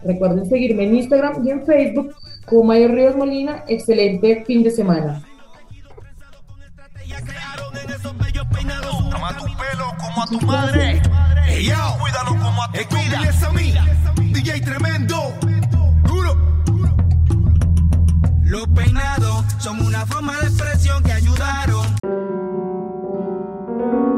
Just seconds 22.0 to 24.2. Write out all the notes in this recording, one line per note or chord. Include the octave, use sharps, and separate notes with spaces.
G3
F#3
F#3
F#3
G3
F#3
G3
A#3
B3
C#4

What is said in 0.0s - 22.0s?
Recuerden seguirme en Instagram y en Facebook como Mayor Rivas Molina. Excelente fin de semana. Ama tu pelo como a tu madre. Hey, yo, cuídalo como a tu vida. a mí, DJ tremendo. Los peinados son una forma de expresión que ayudaron.